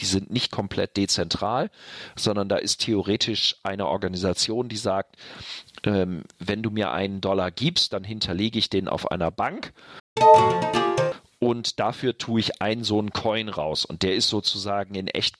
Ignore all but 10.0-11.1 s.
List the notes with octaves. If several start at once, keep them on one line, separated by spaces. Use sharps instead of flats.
A4 D#5
F#2 A2 F#4
F3
D#4
F4 G4 G#4
D#3 C5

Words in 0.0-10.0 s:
Die sind nicht komplett dezentral, sondern da ist theoretisch eine Organisation, die sagt, ähm, wenn du mir einen Dollar gibst, dann hinterlege ich den auf einer Bank